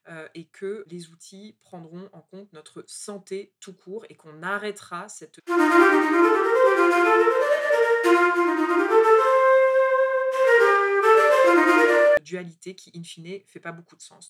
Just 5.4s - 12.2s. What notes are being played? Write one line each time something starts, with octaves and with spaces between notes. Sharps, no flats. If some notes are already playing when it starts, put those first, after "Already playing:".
F4
D#4
F4
G4
D#4
D#4
F4
A4
G4
A#4
C5
G4
F4
F4
A4
A#4
C5
D5
D#5
D5
A#4
A#4
F4
F4
F4
D#4
D#4
F4
G4
A4
A4
C5
C5
A#4
G4
A4
D5
C5
F4
D#4
F4
A#4
D5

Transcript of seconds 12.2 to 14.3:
dualité qui, in fine, fait pas beaucoup de sens.